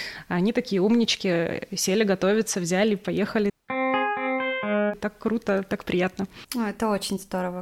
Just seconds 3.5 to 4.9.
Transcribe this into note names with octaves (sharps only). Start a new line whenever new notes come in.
C4
G#4
C4
C5
G#3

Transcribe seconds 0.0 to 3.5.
Они такие умнички, сели готовиться, взяли, поехали.